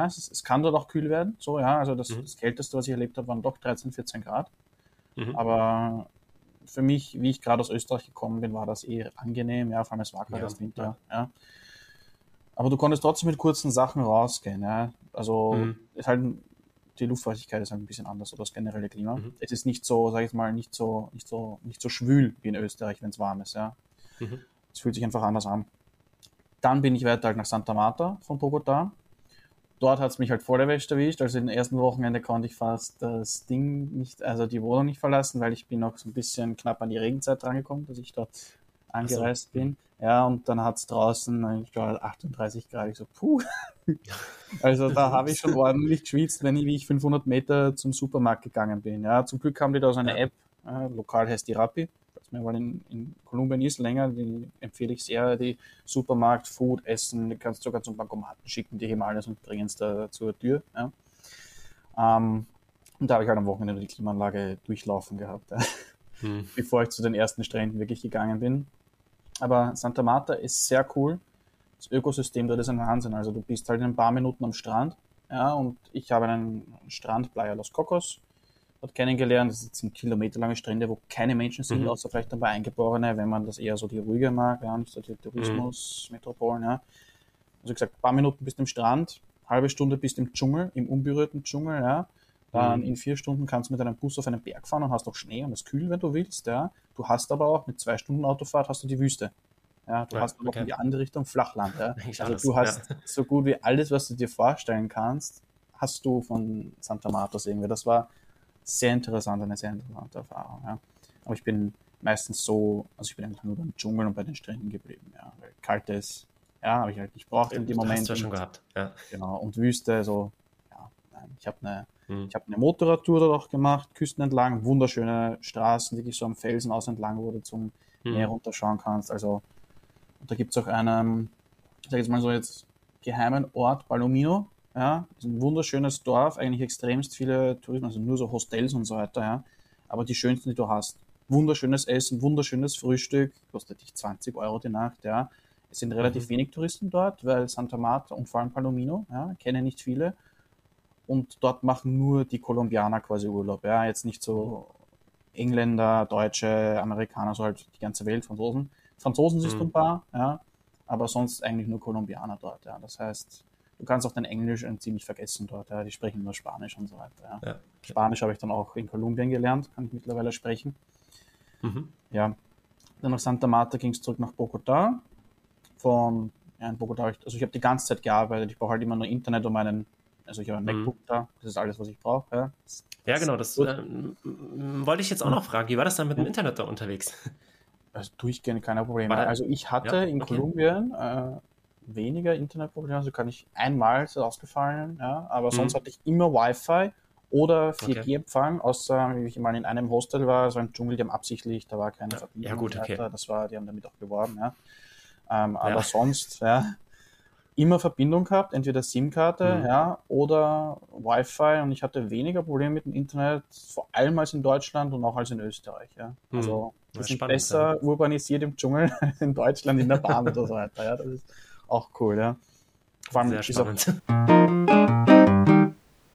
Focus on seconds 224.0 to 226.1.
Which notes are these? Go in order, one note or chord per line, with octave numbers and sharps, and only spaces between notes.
A#2
F3 A#3 D#4 A#4
F3
G#3 D4 G#4
A#2
G3 C4 D#4
G2
D#3 G3